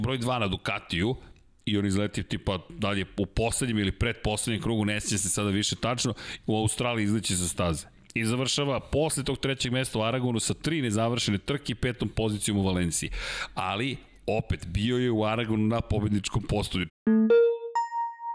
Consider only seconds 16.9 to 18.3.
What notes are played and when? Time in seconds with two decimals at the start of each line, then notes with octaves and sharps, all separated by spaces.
17.07 A3
17.30 A#4
17.75 A#5